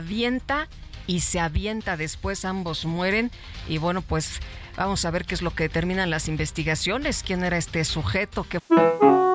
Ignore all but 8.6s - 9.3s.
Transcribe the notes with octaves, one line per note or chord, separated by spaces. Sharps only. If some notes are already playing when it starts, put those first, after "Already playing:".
E4
E3
C#3 G#4
F#4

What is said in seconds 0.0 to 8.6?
avienta y se avienta después, ambos mueren y bueno, pues vamos a ver qué es lo que determinan las investigaciones, quién era este sujeto, qué